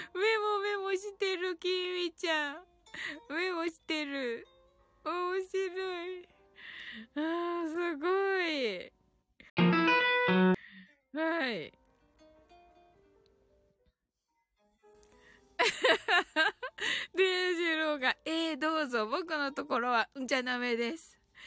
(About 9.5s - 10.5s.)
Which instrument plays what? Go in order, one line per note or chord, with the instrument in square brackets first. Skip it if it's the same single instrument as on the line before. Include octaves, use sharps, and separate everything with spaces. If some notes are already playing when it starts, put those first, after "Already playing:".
[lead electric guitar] F3 A#3
E4
B4
B4
F#3